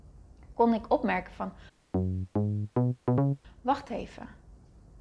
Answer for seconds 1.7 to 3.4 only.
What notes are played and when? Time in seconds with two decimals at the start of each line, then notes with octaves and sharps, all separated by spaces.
1.94 F#2
2.35 G#2
2.76 B2
3.08 B2
3.18 C#3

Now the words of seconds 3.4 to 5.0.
wacht even.